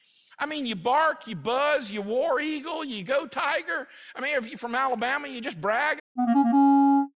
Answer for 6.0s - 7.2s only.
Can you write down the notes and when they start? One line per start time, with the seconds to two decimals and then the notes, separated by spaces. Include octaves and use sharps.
6.18 B3
6.26 A#3
6.35 C#4
6.44 A#3
6.52 C#4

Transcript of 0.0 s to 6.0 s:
I mean, you bark, you buzz, you war eagle, you go tiger. I mean, if you're from Alabama, you just brag.